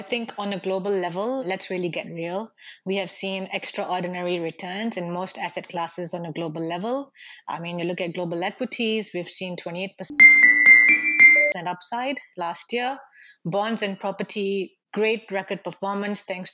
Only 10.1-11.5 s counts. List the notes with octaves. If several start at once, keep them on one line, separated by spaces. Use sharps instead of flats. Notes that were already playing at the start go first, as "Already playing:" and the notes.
Already playing: D4
C7
D4 B6
C7
D#4 D7
C7
D5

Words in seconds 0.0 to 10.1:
think on a global level, let's really get real. We have seen extraordinary returns in most asset classes on a global level. I mean, you look at global equities, we've seen 28%